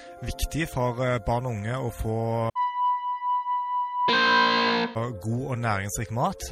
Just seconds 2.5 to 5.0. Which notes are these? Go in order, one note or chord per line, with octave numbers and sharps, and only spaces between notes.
B5
A#3 C5